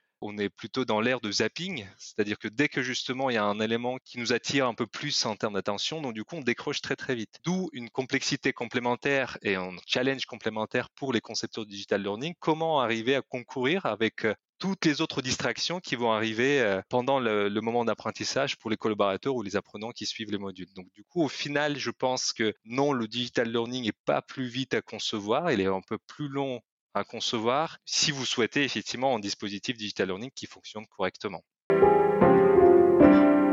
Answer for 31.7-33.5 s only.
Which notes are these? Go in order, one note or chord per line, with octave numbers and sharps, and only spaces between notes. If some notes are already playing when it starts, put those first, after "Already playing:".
Already playing: E3 G3 C4 G4
G#4
C#3 F3 G#3 C4 G4
F#4
F4
G3 C4 D4 E4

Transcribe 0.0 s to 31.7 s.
on est plutôt dans l'ère de zapping, c'est-à-dire que dès que justement il y a un élément qui nous attire un peu plus en termes d'attention, donc du coup on décroche très très vite. D'où une complexité complémentaire et un challenge complémentaire pour les concepteurs de digital learning. Comment arriver à concourir avec euh, toutes les autres distractions qui vont arriver euh, pendant le, moment d'apprentissage pour les collaborateurs ou les apprenants qui suivent les modules. Donc du coup, au final, je pense que non, le digital learning n'est pas plus vite à concevoir, il est un peu plus long à concevoir si vous souhaitez effectivement un dispositif digital learning qui fonctionne correctement.